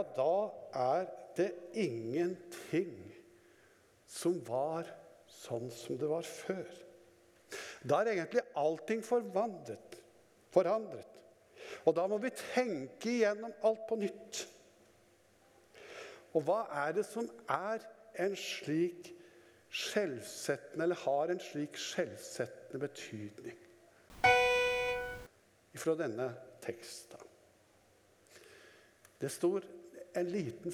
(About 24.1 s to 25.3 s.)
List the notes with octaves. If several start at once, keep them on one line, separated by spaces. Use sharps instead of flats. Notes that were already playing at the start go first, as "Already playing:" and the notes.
B4 F#5 C#7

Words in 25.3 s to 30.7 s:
fra denne teksten? Det står en liten